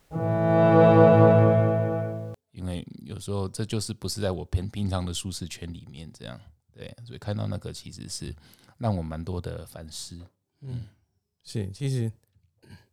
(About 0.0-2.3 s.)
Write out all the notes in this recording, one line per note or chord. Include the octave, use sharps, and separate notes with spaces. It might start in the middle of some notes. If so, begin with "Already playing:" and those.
A2 E3